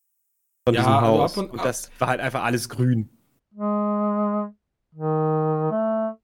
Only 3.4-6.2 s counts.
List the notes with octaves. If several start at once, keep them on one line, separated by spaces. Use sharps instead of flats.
G#3
D#3
A3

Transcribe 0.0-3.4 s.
von Ja, diesem also Haus. und und, das war halt einfach alles grün.